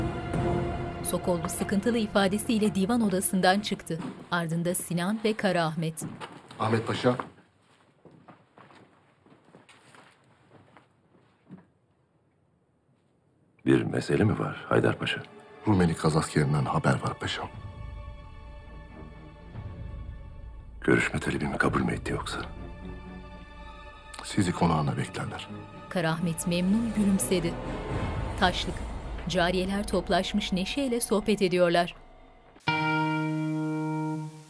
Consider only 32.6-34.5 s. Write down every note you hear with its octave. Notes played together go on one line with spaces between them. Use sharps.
D#3 A#4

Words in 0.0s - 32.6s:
Sokollu sıkıntılı ifadesiyle divan odasından çıktı. Ardında Sinan ve Kara Ahmet. Ahmet Paşa. Bir mesele mi var Haydar Paşa? Rumeli Kaz askerinden haber var paşam. Görüşme talebimi kabul mü etti yoksa? Sizi konağına beklerler. Karahmet memnun gülümsedi. Taşlık. Cariyeler toplaşmış neşeyle sohbet ediyorlar.